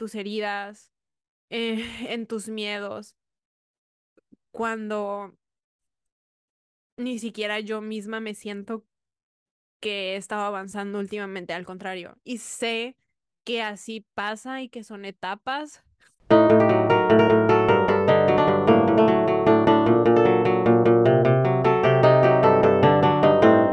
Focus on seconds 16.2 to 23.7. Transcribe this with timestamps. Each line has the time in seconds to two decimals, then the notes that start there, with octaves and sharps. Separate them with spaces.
16.30 A2 D#4
16.50 A2
16.60 G4
16.69 F#3
16.90 F#3 A#4
17.10 A2
17.19 A#4
17.30 A2
17.49 F#3 A4
17.68 G2 A#4
17.88 G2 A4
18.08 D3 D#4
18.28 F#3
18.38 D4
18.48 G2
18.67 A2 A#3
18.88 A2
18.98 A3
19.08 F#3
19.28 F#3
19.46 A2 D4
19.67 A2 D4
19.86 A#2
20.06 A#2
20.16 A4
20.25 F#3
20.45 F#3
20.66 A#2
20.85 A#2
21.05 C3
21.25 C3
21.45 F#3
21.64 F#3 A4
21.83 C3 G4
22.03 C3 D#4
22.23 F#3 G4
22.43 G2 A4
22.63 G2 A4
22.83 D3 D4
23.03 F#3 D4
23.23 G2 D#4
23.42 A2 C4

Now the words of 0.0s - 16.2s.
tus heridas, en tus miedos, cuando ni siquiera yo misma me siento que he estado avanzando últimamente, al contrario. Y sé que así pasa y que son etapas